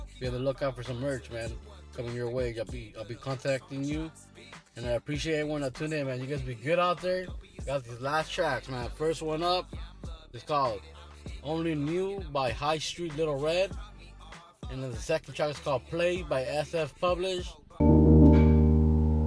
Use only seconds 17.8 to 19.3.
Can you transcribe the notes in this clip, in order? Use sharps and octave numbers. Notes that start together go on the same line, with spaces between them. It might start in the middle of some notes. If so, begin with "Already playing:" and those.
Already playing: D#2 D4
D#3
D#2
D4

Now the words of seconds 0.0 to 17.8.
Be on the lookout for some merch, man. Coming your way. I'll be I'll be contacting you. And I appreciate everyone that tuned in, man. You guys be good out there. Got these last tracks, man. First one up is called Only Knew by High Street Little Red. And then the second track is called Play by SF Publish.